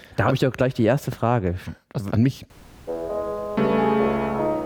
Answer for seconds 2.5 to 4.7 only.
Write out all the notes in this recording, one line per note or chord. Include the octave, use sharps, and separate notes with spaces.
E2
G#3
G2 C#3 G3 A3
G#4
C#2
D#4